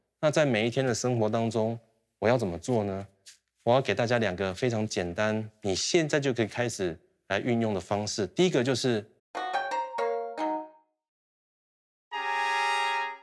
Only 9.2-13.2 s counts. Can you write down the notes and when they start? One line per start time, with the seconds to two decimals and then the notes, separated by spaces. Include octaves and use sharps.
9.35 F3 F#4
9.53 C#3 C#5 G5
9.71 C5 A#5
9.98 A#3 C#5 F5
10.38 F#3 G#3 D#4
12.14 C#4 G4 G#4 G#5 A#5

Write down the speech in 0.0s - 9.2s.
那在每一天的生活当中，我要怎么做呢？我要给大家两个非常简单，你现在就可以开始来运用的方式。第一个就是